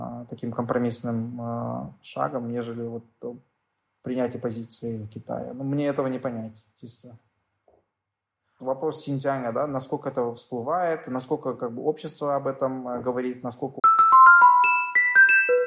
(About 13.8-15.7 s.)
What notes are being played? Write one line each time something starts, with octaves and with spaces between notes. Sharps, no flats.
E6
E6
C6
F6
B5
E7
B6
G6
E7
B4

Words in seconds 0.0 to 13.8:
таким компромиссным шагом, нежели вот принятие позиции Китая. Но мне этого не понять, чисто вопрос Синьцзяня, да, насколько это всплывает, насколько как бы, общество об этом э, говорит, насколько